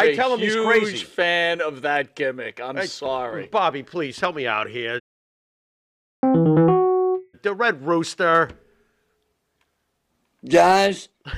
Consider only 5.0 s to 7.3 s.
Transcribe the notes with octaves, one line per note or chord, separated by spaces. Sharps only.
C4
E3
D#3
E3
F#4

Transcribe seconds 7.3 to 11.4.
The red rooster. Guys,